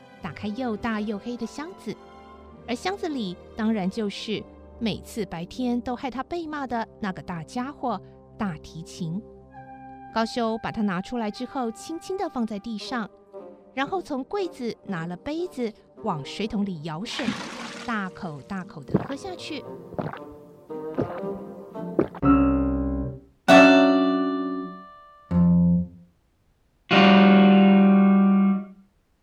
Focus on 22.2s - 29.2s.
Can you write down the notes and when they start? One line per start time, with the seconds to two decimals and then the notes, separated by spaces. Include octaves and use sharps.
22.22 C2 C#4 E6 F6
23.48 F#3 C#4 D4 D5 E5 F#5
25.31 F2
26.91 G3 D#4 F4 F#4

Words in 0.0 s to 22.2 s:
打开又大又黑的箱子，而箱子里当然就是每次白天都害他被骂的那个大家伙——大提琴。高修把它拿出来之后，轻轻地放在地上，然后从柜子拿了杯子，往水桶里舀水，大口大口地喝下去。